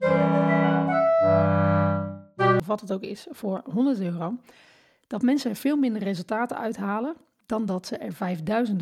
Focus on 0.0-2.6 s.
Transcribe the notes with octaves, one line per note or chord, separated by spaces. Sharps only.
F#2 E3 G3 C5
D5
D5
E5
F#5
F#5
E5
G2 E3 G3
B2 G3 G4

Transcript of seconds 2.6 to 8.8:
of wat het ook is, voor 100 euro, dat mensen er veel minder resultaten uithalen dan dat ze er 5000